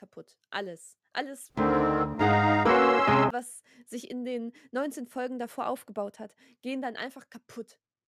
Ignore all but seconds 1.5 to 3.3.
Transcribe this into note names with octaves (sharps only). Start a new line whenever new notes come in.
D2 D3 D#3 C4
G#2 D#4 G#4 F5 F#5 A#5
A#3 C#4 F#4 B4 C6 E6
C3 G#3 D#5